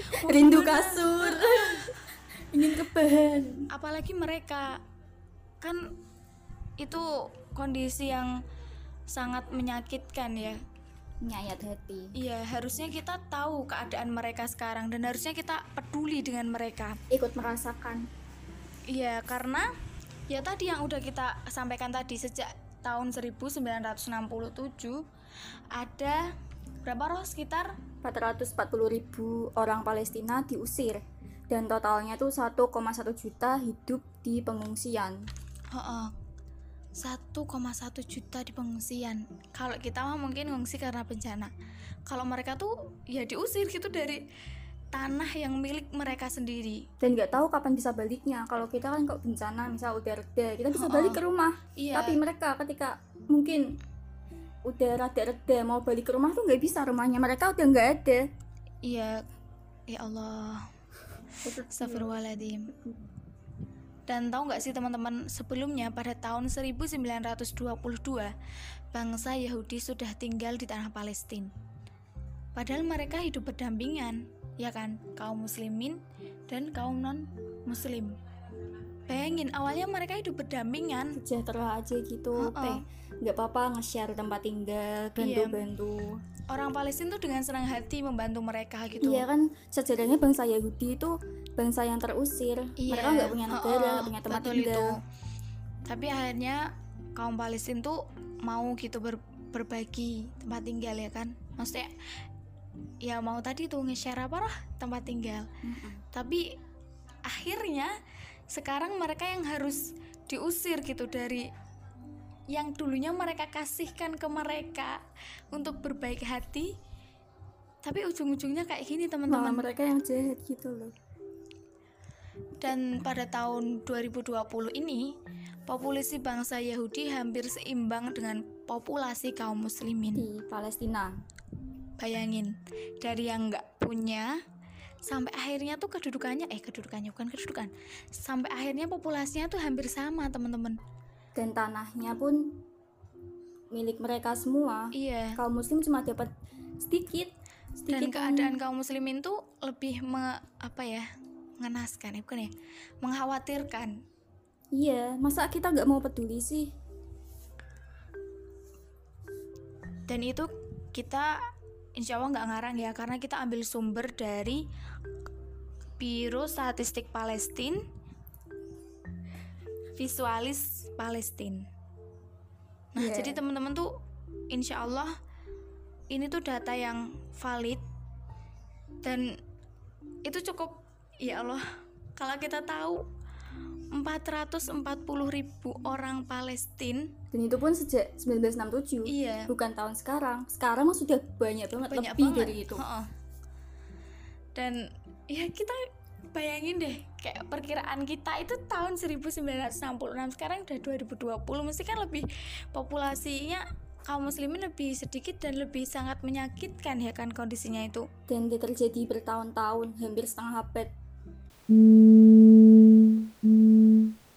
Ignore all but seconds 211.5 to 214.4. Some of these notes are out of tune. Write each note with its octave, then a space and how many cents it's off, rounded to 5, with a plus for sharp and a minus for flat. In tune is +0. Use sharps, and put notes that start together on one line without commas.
A3 +0
A3 -5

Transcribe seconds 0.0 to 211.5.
Mau Rindu kasur. Ingin kebahan. apalagi mereka kan itu kondisi yang sangat menyakitkan ya Nyayat hati. iya harusnya kita tahu keadaan mereka sekarang dan harusnya kita peduli dengan mereka Ikut merasakan. Iya, karena ya tadi yang udah kita sampaikan tadi sejak tahun 1967 ada berapa roh sekitar 440 ribu orang Palestina diusir dan totalnya tuh 1,1 juta hidup di pengungsian. Heeh. 1,1 juta di pengungsian. Kalau kita mah mungkin ngungsi karena bencana. Kalau mereka tuh ya diusir gitu dari tanah yang milik mereka sendiri. Dan nggak tahu kapan bisa baliknya. Kalau kita kan kok bencana, misal udah reda, kita bisa Oh, balik ke rumah. Iya. Tapi mereka ketika mungkin udah rada-reda mau balik ke rumah tuh nggak bisa rumahnya. Mereka udah nggak ada. Iya. Ya Allah. Astagfirullahaladzim. Dan tahu nggak sih teman-teman, sebelumnya pada tahun 1922, bangsa Yahudi sudah tinggal di tanah Palestina. Padahal mereka hidup berdampingan, ya kan? Kaum muslimin dan kaum non-muslim. Bayangin, awalnya mereka hidup berdampingan. Sejahtera aja gitu. Teh, nggak apa-apa nge-share tempat tinggal, Iya. bantu-bantu. Orang Palestina tuh dengan senang hati membantu mereka gitu. Iya kan sejarahnya bangsa Yahudi itu bangsa yang terusir. Iya, Mereka nggak punya negara, nggak punya tempat betul tinggal. itu. Tapi akhirnya kaum Palestina tuh mau gitu ber- berbagi tempat tinggal ya kan. Maksudnya ya mau tadi tuh nge-share apa lah tempat tinggal. Mm-mm. Tapi akhirnya sekarang mereka yang harus diusir gitu dari yang dulunya mereka kasihkan ke mereka untuk berbaik hati. Tapi ujung-ujungnya kayak gini teman-teman. mereka yang jahat gitu loh. Dan pada tahun 2020 ini, populasi bangsa Yahudi hampir seimbang dengan populasi kaum muslimin. Di Palestina. Bayangin, dari yang nggak punya sampai akhirnya tuh kedudukannya eh kedudukannya bukan kedudukan. Sampai akhirnya populasinya tuh hampir sama, teman-teman. Dan tanahnya pun milik mereka semua. Iya. Kaum muslim cuma dapat sedikit. Sedikit Dan keadaan kaum muslimin tuh lebih me, apa ya? mengenaskan, ya bukan ya? Mengkhawatirkan. Iya, masa kita nggak mau peduli sih? dan itu kita insya Allah nggak ngarang ya karena kita ambil sumber dari Biro Statistik Palestina Visualis Palestina nah Iya. jadi teman-teman tuh insya Allah ini tuh data yang valid dan itu cukup ya Allah kalau kita tahu 440 ribu orang Palestina Dan itu pun sejak 1967. iya Bukan tahun sekarang. Sekarang sudah banyak banget banyak lebih banget dari itu. Heeh. dan ya kita bayangin deh kayak perkiraan kita itu tahun 1966 sekarang udah 2020 mesti kan lebih populasinya kaum muslimin lebih sedikit dan lebih sangat menyakitkan ya kan kondisinya itu Dan dia terjadi bertahun-tahun, hampir setengah abad.